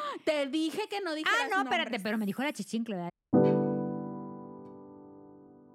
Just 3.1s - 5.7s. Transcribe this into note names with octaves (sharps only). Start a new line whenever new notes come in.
D3 G3 B3 E4